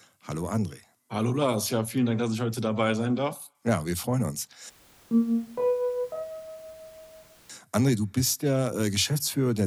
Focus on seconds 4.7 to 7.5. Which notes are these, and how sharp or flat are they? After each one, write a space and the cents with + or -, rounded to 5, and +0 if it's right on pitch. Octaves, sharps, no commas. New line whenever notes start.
A#3 -15
B4 +0
D#5 +40